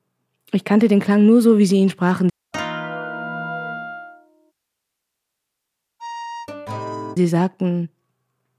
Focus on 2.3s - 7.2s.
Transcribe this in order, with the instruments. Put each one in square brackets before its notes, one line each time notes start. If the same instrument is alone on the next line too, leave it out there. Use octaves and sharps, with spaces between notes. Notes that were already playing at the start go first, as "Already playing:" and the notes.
[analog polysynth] E3 A#3 B4 [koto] D#4 F4 [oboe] F5
[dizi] A#5
[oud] D4
[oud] A2 C3 D#4 [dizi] B5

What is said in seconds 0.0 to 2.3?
Ich kannte den Klang nur so, wie sie ihn sprachen.